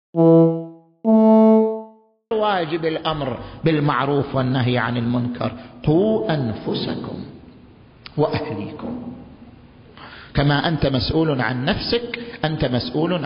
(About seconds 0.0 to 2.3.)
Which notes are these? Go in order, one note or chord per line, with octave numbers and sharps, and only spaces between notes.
E3
A3